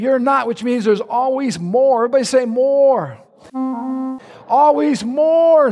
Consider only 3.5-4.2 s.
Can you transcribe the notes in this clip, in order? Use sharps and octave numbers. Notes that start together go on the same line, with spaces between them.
C4
A#3
C4